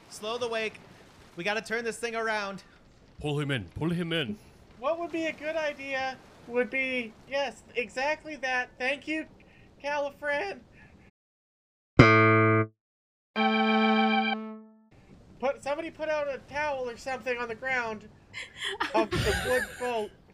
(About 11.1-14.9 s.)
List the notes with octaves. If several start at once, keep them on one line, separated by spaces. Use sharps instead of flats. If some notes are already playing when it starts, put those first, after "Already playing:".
A2
A3 G5